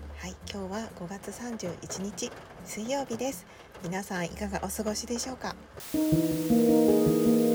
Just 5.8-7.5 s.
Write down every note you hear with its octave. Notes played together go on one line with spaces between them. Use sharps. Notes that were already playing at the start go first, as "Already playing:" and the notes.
D#4
E3
E3
A#3
D#4
G#4
E3
A#3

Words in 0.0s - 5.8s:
はい今日は5月31日 水曜日です。皆さんいかがお過ごしでしょうか？